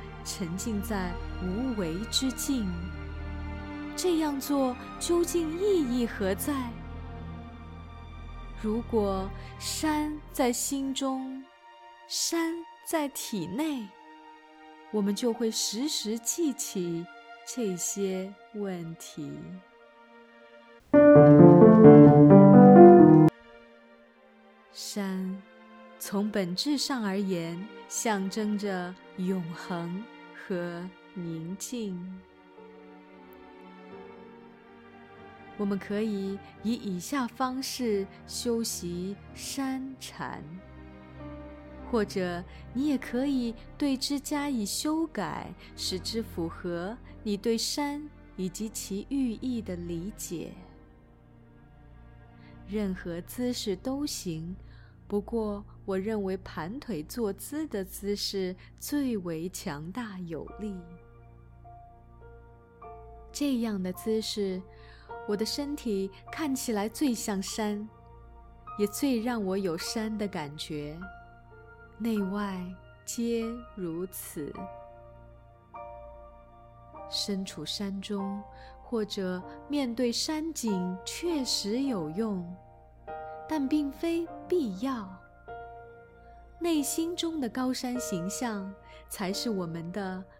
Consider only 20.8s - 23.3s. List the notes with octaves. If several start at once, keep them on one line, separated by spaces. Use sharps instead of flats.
D4
D3
F3
A3
D3
D3
G3
B3
F4
D#3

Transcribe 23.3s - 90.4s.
山，从本质上而言，象征着永恒和宁静。我们可以以以下方式修习山禅，或者你也可以对之加以修改，使之符合你对山以及其寓意的理解。任何姿势都行，不过我认为盘腿坐姿的姿势最为强大有力。这样的姿势。我的身体看起来最像山，也最让我有山的感觉，内外皆如此。身处山中，或者面对山景，确实有用，但并非必要。内心中的高山形象，才是我们的